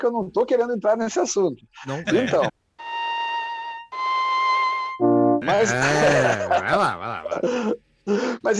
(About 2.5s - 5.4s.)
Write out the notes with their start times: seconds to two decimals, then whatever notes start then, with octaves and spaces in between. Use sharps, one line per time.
2.84 A#5
3.96 C6
4.99 A#2 D4 F4